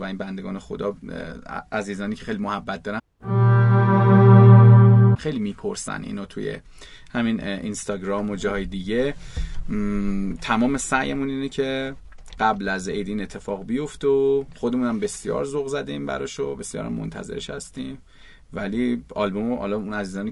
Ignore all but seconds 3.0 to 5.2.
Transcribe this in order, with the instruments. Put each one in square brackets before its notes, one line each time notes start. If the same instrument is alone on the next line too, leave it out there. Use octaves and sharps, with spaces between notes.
[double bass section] A#2 G3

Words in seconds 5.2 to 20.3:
خیلی می‌پرسن اینو توی همین اینستاگرام و جای دیگه. تمام سعیمون اینه که قبل از عید این اتفاق بیفت و خودمون هم بسیار ذوق زدیم براش و بسیار منتظرش هستیم. ولی آلبوم حالا اون عزیزانی